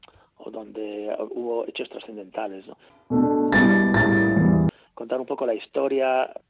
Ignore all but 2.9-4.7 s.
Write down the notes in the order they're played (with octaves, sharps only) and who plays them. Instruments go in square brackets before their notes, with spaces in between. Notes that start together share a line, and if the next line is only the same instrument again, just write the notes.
[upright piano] B2 A3 D4
[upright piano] B2 G3 B3 E4 [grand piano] A6
[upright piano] A2 G3 E4 [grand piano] A6
[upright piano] E2 E3 G3 E4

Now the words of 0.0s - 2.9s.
donde hubo hechos trascendentales.